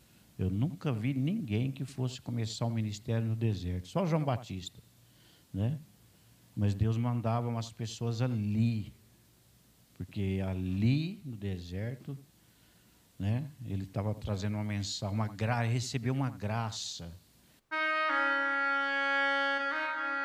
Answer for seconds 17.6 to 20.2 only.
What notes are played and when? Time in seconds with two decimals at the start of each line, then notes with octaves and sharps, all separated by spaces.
17.72 D#4
18.10 C#4
19.59 C#4
19.72 D#4
19.97 C#4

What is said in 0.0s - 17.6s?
Eu nunca vi ninguém que fosse começar um ministério no deserto, só João Batista, né? Mas Deus mandava umas pessoas ali, porque ali no deserto, né? Ele estava trazendo uma mensagem, uma graça, recebeu uma graça.